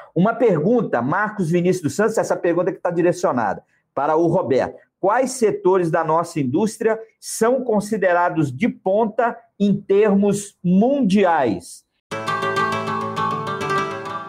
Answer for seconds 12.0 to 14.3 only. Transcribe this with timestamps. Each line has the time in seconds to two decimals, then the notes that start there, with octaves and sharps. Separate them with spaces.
12.11 A2 E4
12.27 E3 A3 G4
12.42 A2 G4
12.56 E3 A3 G4
12.72 A2 E4
12.87 E3 A3
13.01 A2
13.16 E3 A3
13.31 D3
13.47 G3
13.61 D3 E4
13.70 G4
13.75 G3 E4
13.91 A2
14.05 E3 G3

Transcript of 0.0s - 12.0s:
Uma pergunta, Marcos Vinícius dos Santos, essa pergunta que está direcionada para o Roberto quais setores da nossa indústria são considerados de ponta em termos mundiais,